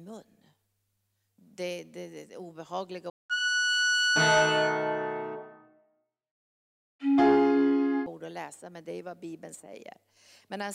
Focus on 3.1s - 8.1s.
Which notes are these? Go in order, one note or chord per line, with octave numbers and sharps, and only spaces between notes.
F#6
B2 D#3 A3
C#4
F4 G#4